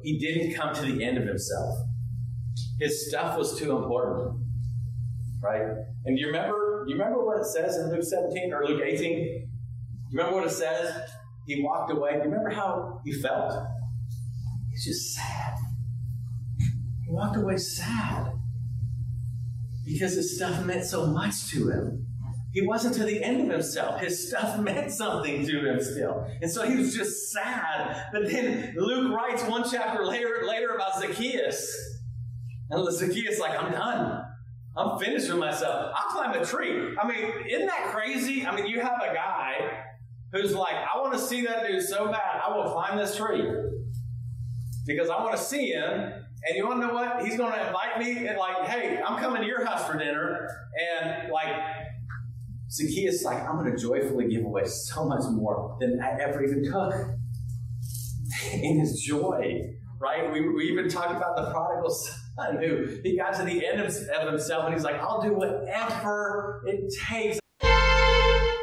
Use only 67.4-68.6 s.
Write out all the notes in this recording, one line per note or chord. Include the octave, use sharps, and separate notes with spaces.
G1 A4 A#4 C5 C6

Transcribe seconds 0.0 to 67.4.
He didn't come to the end of himself. His stuff was too important. Right? And do you remember, do you remember what it says in Luke 17 or Luke 18? Do you remember what it says? He walked away. Do you remember how he felt? He's just sad. He walked away sad because his stuff meant so much to him. He wasn't to the end of himself. His stuff meant something to him still. And so he was just sad. But then Luke writes one chapter later, later about Zacchaeus. And Zacchaeus like, I'm done. I'm finished with myself. I'll climb a tree. I mean, isn't that crazy? I mean, you have a guy who's like, I want to see that dude so bad, I will climb this tree. Because I want to see him. And you want to know what? He's going to invite me and like, hey, I'm coming to your house for dinner. And like, Zacchaeus, like, I'm going to joyfully give away so much more than I ever even took. In his joy, right? We, we even talked about the prodigal son who he got to the end of, of himself and he's like, I'll do whatever it takes.